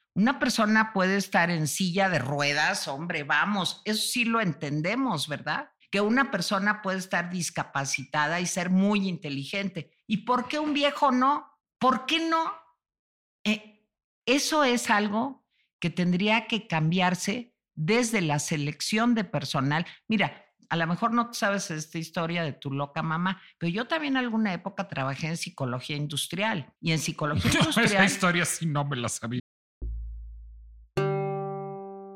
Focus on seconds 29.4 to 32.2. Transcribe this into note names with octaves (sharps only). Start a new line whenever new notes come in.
A1
D3 G3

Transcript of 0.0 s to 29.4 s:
Una persona puede estar en silla de ruedas, hombre, vamos, eso sí lo entendemos, ¿verdad? Que una persona puede estar discapacitada y ser muy inteligente. ¿Y por qué un viejo no? ¿Por qué no? Eh, eso es algo que tendría que cambiarse desde la selección de personal. Mira, a lo mejor no sabes esta historia de tu loca mamá, pero yo también alguna época trabajé en psicología industrial y en psicología Esa industrial. historia sí no me la sabía.